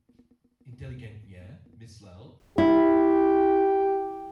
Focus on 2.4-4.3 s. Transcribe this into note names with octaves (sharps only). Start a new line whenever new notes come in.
E4 G4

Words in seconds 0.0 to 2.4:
inteligentně myslel,